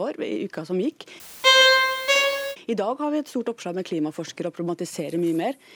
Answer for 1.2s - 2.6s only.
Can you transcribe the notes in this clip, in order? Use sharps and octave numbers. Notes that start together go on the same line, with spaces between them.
C5
C#5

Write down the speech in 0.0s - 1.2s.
vår, uka som gikk.